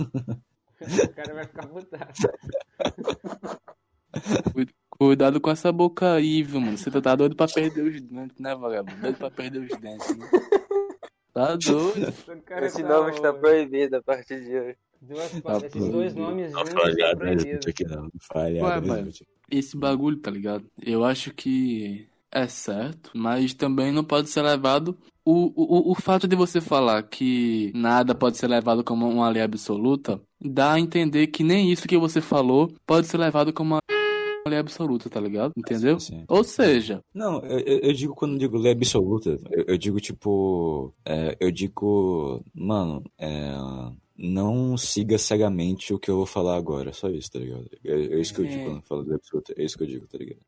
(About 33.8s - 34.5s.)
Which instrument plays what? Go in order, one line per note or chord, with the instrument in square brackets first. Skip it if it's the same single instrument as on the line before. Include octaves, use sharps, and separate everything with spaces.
[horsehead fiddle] G#4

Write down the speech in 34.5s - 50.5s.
lei absoluta, tá ligado? Entendeu? Sim, sim. Ou seja, Não, eu, eu- digo quando eu digo lei absoluta, eu, eu digo tipo, é, eu digo, mano, é, não siga cegamente o que eu vou falar agora, só isso, tá ligado? É, é isso que eu digo É. quando eu falo lei absoluta, é isso que eu digo, tá ligado?